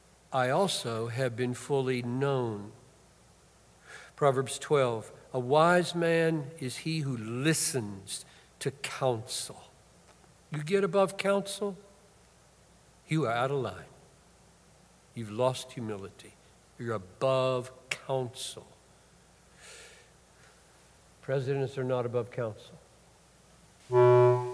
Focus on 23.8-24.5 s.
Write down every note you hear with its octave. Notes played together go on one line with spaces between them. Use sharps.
B2